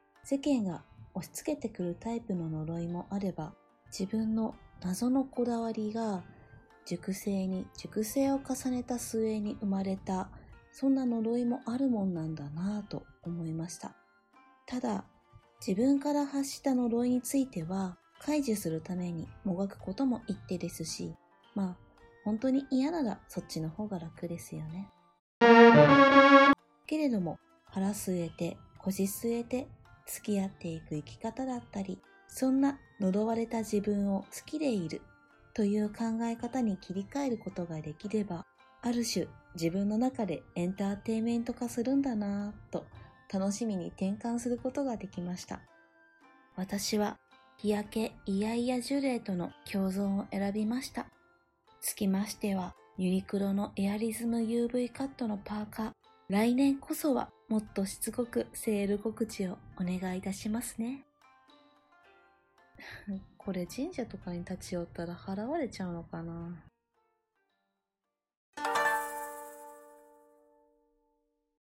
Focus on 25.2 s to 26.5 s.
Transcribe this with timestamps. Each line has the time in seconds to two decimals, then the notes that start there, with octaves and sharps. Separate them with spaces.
25.41 A#3
25.74 D3
25.88 C#4
26.11 C#4